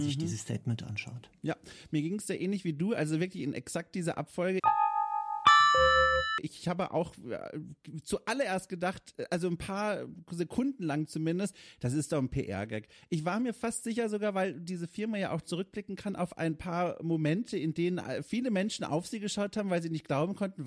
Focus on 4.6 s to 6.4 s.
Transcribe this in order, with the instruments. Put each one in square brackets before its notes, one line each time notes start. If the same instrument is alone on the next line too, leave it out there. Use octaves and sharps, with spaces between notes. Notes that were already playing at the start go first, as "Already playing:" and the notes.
[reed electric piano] G#5 A5 D#6
[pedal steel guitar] D6 [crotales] E6 A6
[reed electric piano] D2 C5